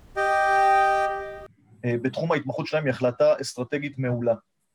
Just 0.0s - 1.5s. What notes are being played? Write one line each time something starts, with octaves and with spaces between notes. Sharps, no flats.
G4 D#5 G5